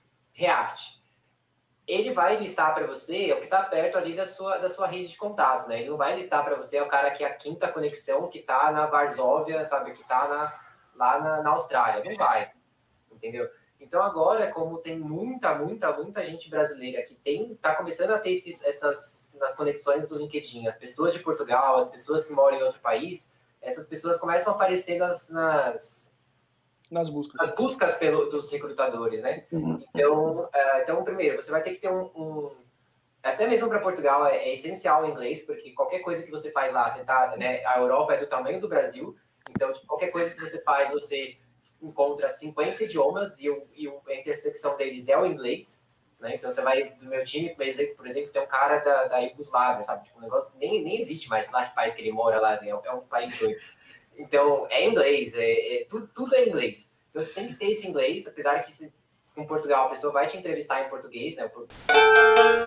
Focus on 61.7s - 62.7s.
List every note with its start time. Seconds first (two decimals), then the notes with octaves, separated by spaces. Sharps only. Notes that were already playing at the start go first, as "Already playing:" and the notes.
61.89 F#5
61.94 A4 G5
62.15 A#3
62.36 A#3